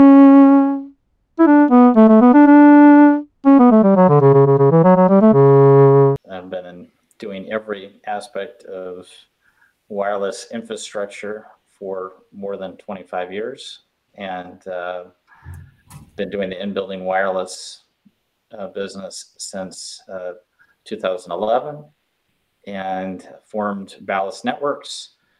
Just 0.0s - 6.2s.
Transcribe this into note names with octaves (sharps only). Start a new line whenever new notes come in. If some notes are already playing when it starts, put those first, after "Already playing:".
Already playing: C#4
E4
D4
B3
A3
A3
B3
D4
D4
C#4
B3
A3
G3
F#3
D3
C#3
C#3
C#3
C#3
E3
F#3
F#3
G3
A3
C#3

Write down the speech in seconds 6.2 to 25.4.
I've been in doing every aspect of wireless infrastructure for more than 25 years and uh, been doing the in-building wireless uh, business since uh, 2011 and formed Ballast Networks